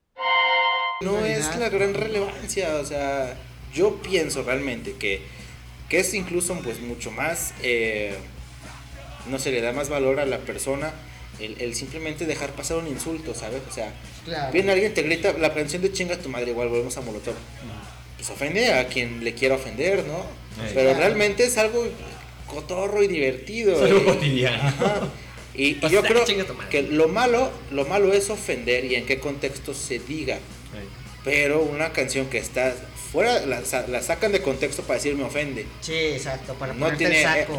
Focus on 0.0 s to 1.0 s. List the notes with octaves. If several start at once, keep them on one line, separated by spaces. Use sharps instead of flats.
C5 F5 F#5 A#5 C6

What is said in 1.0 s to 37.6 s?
no es la gran relevancia. O sea, yo pienso realmente que, que es incluso pues mucho más, eh, no se le da más valor a la persona. El, el simplemente dejar pasar un insulto, ¿sabes? O sea, Claro. Viene alguien, te grita la canción de chinga tu madre, igual volvemos a Molotov. Pues ofende a quien le quiera ofender, ¿no? Sí. Pero Claro. realmente es algo cotorro y divertido. Es algo y- cotidiano. Ajá. Y, y Pues, yo creo que lo malo, lo malo es ofender y en qué contexto se diga. Pero una canción que está fuera, la, sa- la sacan de contexto para decir me ofende. Sí, exacto. Para No, tiene, el eh, saco.